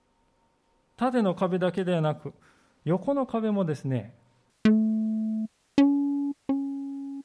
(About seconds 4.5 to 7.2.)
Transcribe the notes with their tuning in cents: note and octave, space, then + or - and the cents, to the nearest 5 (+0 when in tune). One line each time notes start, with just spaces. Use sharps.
A3 -10
C#4 +35
C#4 -5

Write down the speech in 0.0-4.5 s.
縦の壁だけではなく、横の壁もですね、